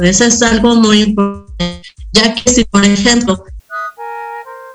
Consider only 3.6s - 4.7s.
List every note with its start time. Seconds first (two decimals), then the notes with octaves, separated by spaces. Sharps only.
3.70 E5 D#6 F#6
3.96 A#4 G#5
4.44 A#4 C5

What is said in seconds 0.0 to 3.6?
Eso es algo muy importante, ya que si, por ejemplo,